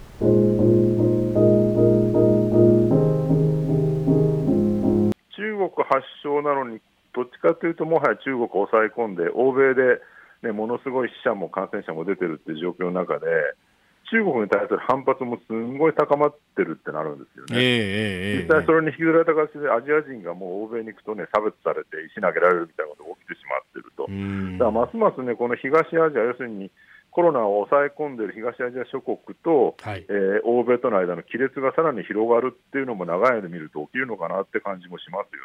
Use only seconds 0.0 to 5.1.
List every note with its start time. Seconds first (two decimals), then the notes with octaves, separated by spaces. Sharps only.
0.20 A#2 G#3 D#4 C5
0.58 A#2 G#3 D#4 C5
0.97 A#2 G#3 D#4 C5
1.35 A#2 G#3 D#4 A#4 D#5
1.75 A#2 G#3 D#4 A#4 D#5
2.13 A#2 G#3 D#4 A#4 D#5
2.51 A#2 G#3 D#4 A#4 D#5
2.90 C3 D#3 C4 D#4 G#4
3.29 C3 D#3 C4 D#4 G#4
3.67 C3 D#3 C4 D#4 G#4
4.06 C3 D#3 C4 D#4 G#4
4.45 G#2 F3 C4
4.83 G#2 F3 C4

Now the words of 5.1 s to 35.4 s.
中国発祥なのに、どっちかというと、もはや中国を抑え込んで、欧米で、ね、ものすごい死者も感染者も出てるっていう状況の中で、中国に対する反発もすんごい高まってるってなるんですよね。えー、実際それに引きずられた形でアジア人がもう欧米に行くとね、差別されて石投げられるみたいなことが起きてしまってると。だからますますね、この東アジア、要するにコロナを抑え込んでいる東アジア諸国と、はい、えー、欧米との間の亀裂がさらに広がるっていうのも長い目で見ると起きるのかなって感じもしま